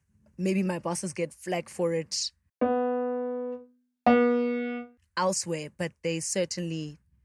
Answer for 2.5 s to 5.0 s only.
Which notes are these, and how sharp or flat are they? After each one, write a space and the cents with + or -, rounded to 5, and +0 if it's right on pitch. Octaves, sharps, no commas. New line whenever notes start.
B3 +5
B3 -35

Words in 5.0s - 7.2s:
elsewhere, but they certainly